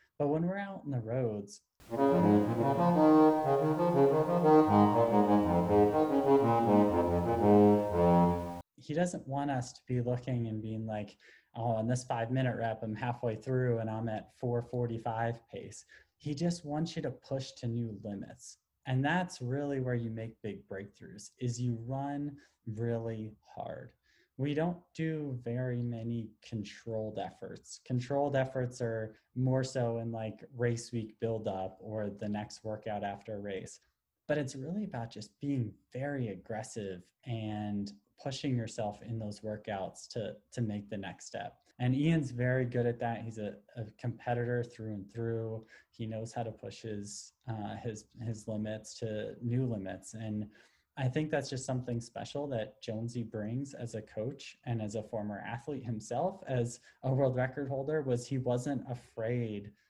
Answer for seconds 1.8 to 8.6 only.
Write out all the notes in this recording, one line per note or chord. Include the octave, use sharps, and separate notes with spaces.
A#2
C#3
F2
G#2
A#2
A#2
C#3
F3
D#3
C#3
D#3
F3
C#3
D#3
F3
D#3
G#2
A#2
G#2
G#2
F2
G#2
D#3
C#3
C#3
A#2
G#2
F2
F2
A#2
G#2
F2